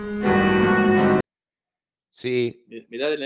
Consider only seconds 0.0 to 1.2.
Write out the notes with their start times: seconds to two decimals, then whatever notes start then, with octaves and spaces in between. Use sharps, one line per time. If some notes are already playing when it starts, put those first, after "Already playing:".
Already playing: G#3
0.23 A1 G2 D#3 G3 B3 F#4
0.60 G#2 F3 A#3
0.96 D3 G3 C4 D#4